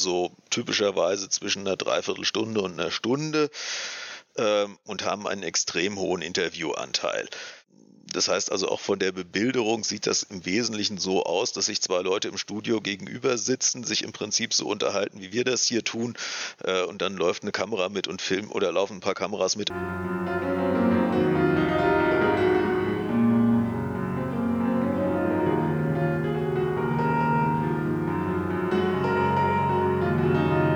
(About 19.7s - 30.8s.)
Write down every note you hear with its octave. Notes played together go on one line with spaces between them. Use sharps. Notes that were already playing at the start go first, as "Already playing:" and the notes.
Already playing: F#2 F4
F3
F#2
F#3 F4
C#4
F#3
C4
G#2
A#3
F2 C4
D#3 F#4
F2 F4
C2 D#4
D#4
C3 F4
C2 F#4
A#4
G#2 G#4
F#4
F3
F#4
G#2
G#3
A#2
C2
F#2
C#3
F#2
F#2 C4
A#3
C#3
C4
F#2
C4
G#2 C#4
C#4
D#4
F3
F4
G#2
A#4
F#4
D#2 G#4
F4
D#3
C#4
D#2
F4
C#2
G#4
C3 F#4
C#2 F#4
D#2 A#4
C#3 A#4
D#2 A#4
G#2
F3
G#2
F#2
F3
F#2
G#3 F#4
C#3
A#4
F#2
G#3 A#4
C#3
F#4
F#2
D#2 F4
F#4
C#3
D#4
D#2
F4